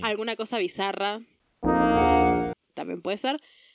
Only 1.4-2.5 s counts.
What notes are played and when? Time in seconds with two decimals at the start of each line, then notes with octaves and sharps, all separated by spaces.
1.64 A#1 F2 A#3 D#4
1.96 A#1 D#2 F#5